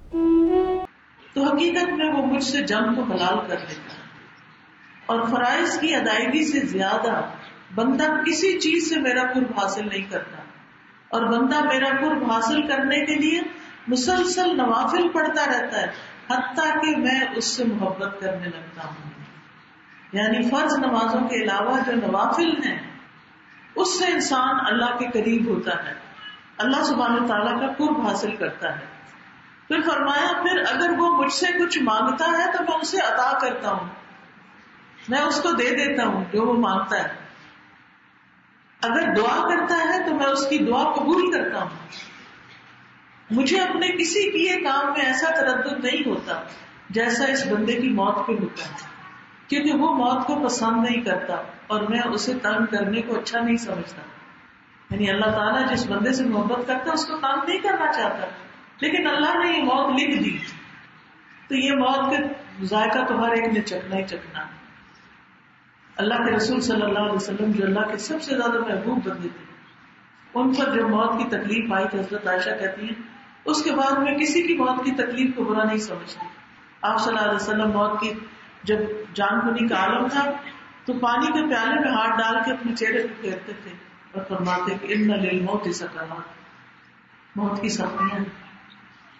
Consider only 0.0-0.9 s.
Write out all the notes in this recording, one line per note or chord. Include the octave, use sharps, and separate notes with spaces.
E4
F#4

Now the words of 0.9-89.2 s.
تو حقیقت میں وہ مجھ سے جنگ کو حلال کر لیتا ہے۔ اور فرائض کی ادائیگی سے زیادہ بندہ کسی چیز سے میرا قرب حاصل نہیں کرتا۔ اور بندہ میرا قرب حاصل کرنے کے لیے مسلسل نوافل پڑھتا رہتا ہے، حتیٰ کہ میں اس سے محبت کرنے لگتا ہوں۔ یعنی فرض نمازوں کے علاوہ جو نوافل ہیں، اس سے انسان اللہ کے قریب ہوتا ہے۔ اللہ سبحانہ تعالیٰ کا قرب حاصل کرتا ہے۔ پھر فرمایا، پھر اگر وہ مجھ سے کچھ مانگتا ہے تو میں اسے عطا کرتا ہوں۔ میں اس کو دے دیتا ہوں جو وہ مانگتا ہے۔ اگر دعا کرتا ہے تو میں اس کی دعا قبول کرتا ہوں۔ مجھے اپنے کسی کیے کام میں ایسا تردد نہیں ہوتا جیسا اس بندے کی موت پہ ہوتا ہے۔ کیونکہ وہ موت کو پسند نہیں کرتا اور میں اسے تنگ کرنے کو اچھا نہیں سمجھتا۔ یعنی اللہ تعالیٰ جس بندے سے محبت کرتا ہے اس کو تنگ نہیں کرنا چاہتا۔ لیکن اللہ نے یہ موت لکھ دی۔ تو یہ موت کے ذائقہ تو ہر ایک نے چکنا ہی چکنا اللہ کے رسول صلی اللہ علیہ وسلم جو اللہ کے سب سے زیادہ محبوب بندے تھے، ان پر جب موت کی تکلیف آئی تو حضرت عائشہ کہتی ہیں اس کے بعد میں کسی کی موت کی تکلیف کو برا نہیں سمجھتی۔ آپ صلی اللہ علیہ وسلم موت کی جب جان کنی کا عالم تھا، تو پانی کے پیالے میں ہاتھ ڈال کے اپنے چہرے کو پھیرتے تھے اور فرماتے کہ ان لل موت ہی سکا موت کی سختیاں۔